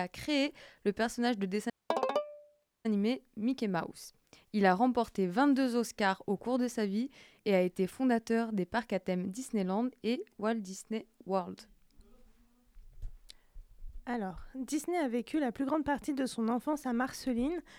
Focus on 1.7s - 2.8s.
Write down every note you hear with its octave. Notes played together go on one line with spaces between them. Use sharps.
E4
C4
C5
C#4
D5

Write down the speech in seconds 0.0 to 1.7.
a créé le personnage de dessin